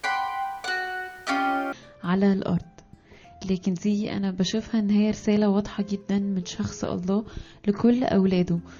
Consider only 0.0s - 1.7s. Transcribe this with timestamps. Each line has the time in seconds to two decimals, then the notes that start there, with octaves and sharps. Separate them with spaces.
0.04 F#5 G5 B5 C6
0.64 F#4 F#5
1.27 C#4 F4 G4 D#5